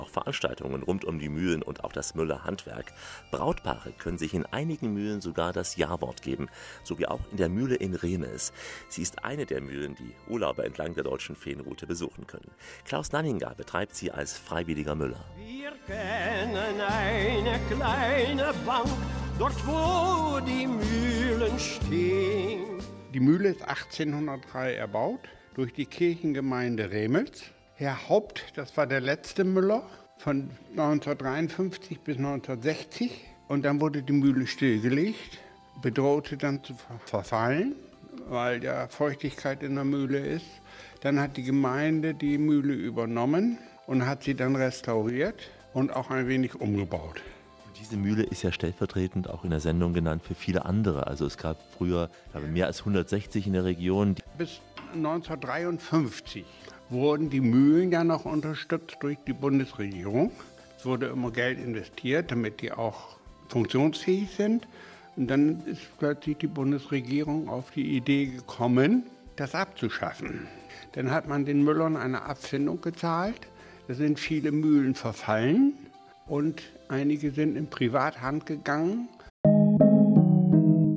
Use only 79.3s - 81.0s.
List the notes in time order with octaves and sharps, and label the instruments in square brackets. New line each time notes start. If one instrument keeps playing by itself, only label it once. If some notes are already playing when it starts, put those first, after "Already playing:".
[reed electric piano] D#3 [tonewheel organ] G#3
[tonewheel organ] G#3 [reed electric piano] A3 C4
[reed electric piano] D#3 [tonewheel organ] F#3
[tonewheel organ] E3 [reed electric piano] G#3 D#4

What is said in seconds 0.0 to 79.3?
auch Veranstaltungen rund um die Mühlen und auch das Müller Handwerk. Brautpaare können sich in einigen Mühlen sogar das Ja-Wort geben, sowie auch in der Mühle in Remes. Sie ist eine der Mühlen, die Urlauber entlang der deutschen Feenroute besuchen können. Klaus Nanninger betreibt sie als freiwilliger Müller. Wir kennen eine kleine Bank, dort wo die Mühlen stehen. Die Mühle ist 1803 erbaut durch die Kirchengemeinde Remels. Herr Haupt, das war der letzte Müller von 1953 bis 1960. Und dann wurde die Mühle stillgelegt, bedrohte dann zu verfallen, weil ja Feuchtigkeit in der Mühle ist. Dann hat die Gemeinde die Mühle übernommen und hat sie dann restauriert und auch ein wenig umgebaut. Diese Mühle ist ja stellvertretend auch in der Sendung genannt für viele andere. Also es gab früher glaube, mehr als 160 in der Region. Bis 1953 wurden die Mühlen ja noch unterstützt durch die Bundesregierung. Es wurde immer Geld investiert, damit die auch funktionsfähig sind. Und dann ist plötzlich die Bundesregierung auf die Idee gekommen, das abzuschaffen. Dann hat man den Müllern eine Abfindung gezahlt. Da sind viele Mühlen verfallen und einige sind in Privathand gegangen,